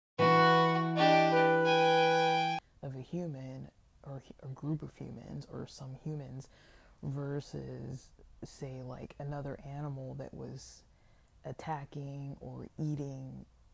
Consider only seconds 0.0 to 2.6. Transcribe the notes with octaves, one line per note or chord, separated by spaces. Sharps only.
E3 E4 F#4 B4
D4 G4 D#5
B4
G5 G#5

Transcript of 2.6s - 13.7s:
of a human or a group of humans or some humans versus, say, like another animal that was attacking or eating